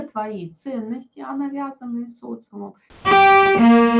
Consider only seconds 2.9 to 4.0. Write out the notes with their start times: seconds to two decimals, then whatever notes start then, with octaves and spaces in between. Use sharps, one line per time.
3.09 G4
3.58 A#3